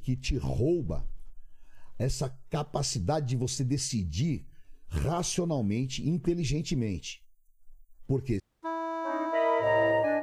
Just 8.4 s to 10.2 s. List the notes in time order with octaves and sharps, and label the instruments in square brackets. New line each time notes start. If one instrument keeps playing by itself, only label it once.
[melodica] E4
[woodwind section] C#4 D#4
[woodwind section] A#4 D#5 B5 [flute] E5
[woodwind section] C2 A2 A#5 [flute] D#5
[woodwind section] D4 [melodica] G#5